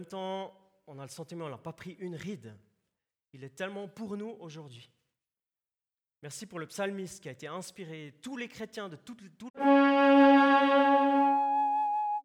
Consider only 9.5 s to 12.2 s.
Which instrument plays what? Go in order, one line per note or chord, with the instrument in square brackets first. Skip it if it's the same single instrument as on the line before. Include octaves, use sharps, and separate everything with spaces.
[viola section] C#4 [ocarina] G#5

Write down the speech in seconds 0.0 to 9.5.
temps, on a le sentiment qu'on n'a pas pris une ride. Il est tellement pour nous aujourd'hui. Merci pour le psalmiste qui a été inspiré, tous les chrétiens de tous